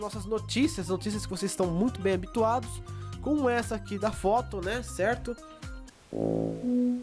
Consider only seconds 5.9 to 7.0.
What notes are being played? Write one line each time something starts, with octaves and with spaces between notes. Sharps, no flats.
A1
B3